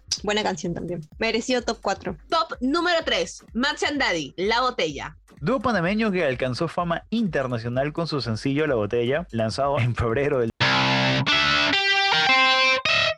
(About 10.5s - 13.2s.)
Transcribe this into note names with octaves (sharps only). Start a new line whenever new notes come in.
C2
D4 E5
G4
A#4 G5
C5 G5
D#5 E5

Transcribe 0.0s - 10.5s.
Buena canción también. Mereció top 4. Top número 3, Max and Daddy, La Botella. Dúo panameño que alcanzó fama internacional con su sencillo La Botella, lanzado en febrero del